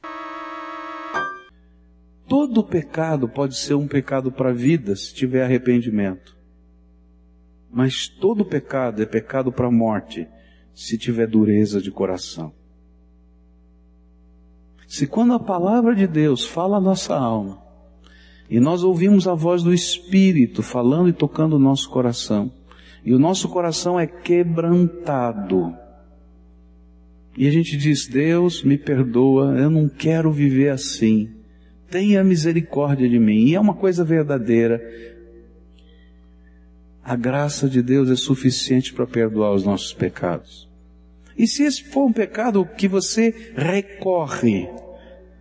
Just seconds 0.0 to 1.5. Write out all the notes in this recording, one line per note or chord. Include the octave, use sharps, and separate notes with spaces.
D#4 E4 C#5
D6 G6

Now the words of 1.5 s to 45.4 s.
Todo pecado pode ser um pecado para a vida se tiver arrependimento. Mas todo pecado é pecado para a morte se tiver dureza de coração. Se quando a palavra de Deus fala a nossa alma, e nós ouvimos a voz do Espírito falando e tocando o nosso coração, e o nosso coração é quebrantado, e a gente diz, Deus me perdoa, eu não quero viver assim tenha misericórdia de mim. E é uma coisa verdadeira. A graça de Deus é suficiente para perdoar os nossos pecados. E se esse for um pecado que você recorre,